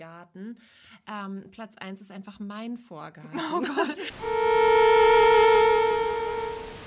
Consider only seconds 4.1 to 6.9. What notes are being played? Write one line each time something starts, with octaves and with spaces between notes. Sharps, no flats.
A4 A#4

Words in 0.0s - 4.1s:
Garten. Ähm, Platz 1 ist einfach mein Vorgarten. Oh Gott.